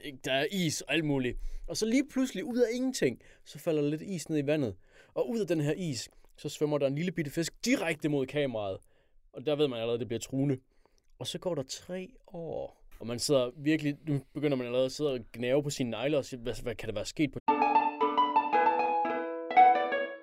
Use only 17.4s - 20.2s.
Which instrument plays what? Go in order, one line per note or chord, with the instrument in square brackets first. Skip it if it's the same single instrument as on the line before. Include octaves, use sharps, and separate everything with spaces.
[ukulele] D4 A4 A5
G#5
A5
D4 A4 B5
B5
A5
E4 B4 G#5
A5
G#5
E4 B4
E5
E4 B4 F#5
D5
C#5